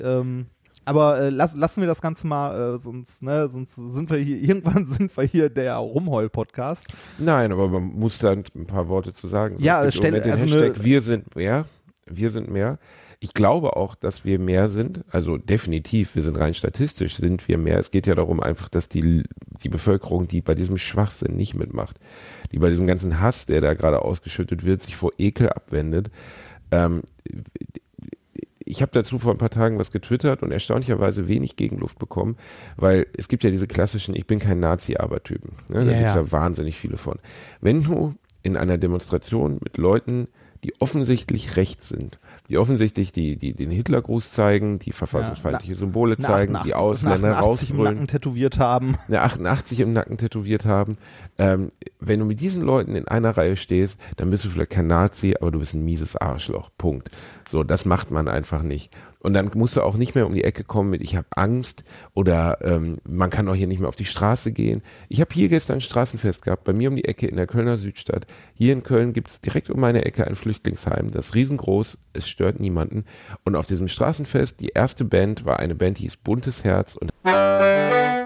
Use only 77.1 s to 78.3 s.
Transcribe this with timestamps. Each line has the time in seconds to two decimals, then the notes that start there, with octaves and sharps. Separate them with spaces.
77.25 F#3
77.32 G2 G3
77.60 G3
77.74 D3
77.89 B3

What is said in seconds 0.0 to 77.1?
Ähm, aber äh, lass, lassen wir das Ganze mal, äh, sonst, ne, sonst sind wir hier, irgendwann sind wir hier der Rumheul-Podcast. Nein, aber man muss da ein paar Worte zu sagen. Ja, stell- den also Hashtag eine- wir sind mehr. Wir sind mehr. Ich glaube auch, dass wir mehr sind. Also definitiv, wir sind rein statistisch, sind wir mehr. Es geht ja darum einfach, dass die, die Bevölkerung, die bei diesem Schwachsinn nicht mitmacht, die bei diesem ganzen Hass, der da gerade ausgeschüttet wird, sich vor Ekel abwendet, ähm, ich habe dazu vor ein paar Tagen was getwittert und erstaunlicherweise wenig Gegenluft bekommen, weil es gibt ja diese klassischen Ich bin kein Nazi-Aber-Typen. Ne? Da Ja, gibt's ja. ja wahnsinnig viele von. Wenn du in einer Demonstration mit Leuten, die offensichtlich rechts sind, die offensichtlich die, die den Hitlergruß zeigen, die verfassungsfeindliche Symbole zeigen, die Ausländer 88 im rausbrüllen, Nacken tätowiert haben. eine 88 im Nacken tätowiert haben. Ähm, wenn du mit diesen Leuten in einer Reihe stehst, dann bist du vielleicht kein Nazi, aber du bist ein mieses Arschloch. Punkt. So, das macht man einfach nicht. Und dann musst du auch nicht mehr um die Ecke kommen mit ich habe Angst oder ähm, man kann auch hier nicht mehr auf die Straße gehen. Ich habe hier gestern ein Straßenfest gehabt, bei mir um die Ecke in der Kölner Südstadt. Hier in Köln gibt es direkt um meine Ecke ein Flüchtlingsheim. Das ist riesengroß, es stört niemanden. Und auf diesem Straßenfest, die erste Band war eine Band, die hieß Buntes Herz und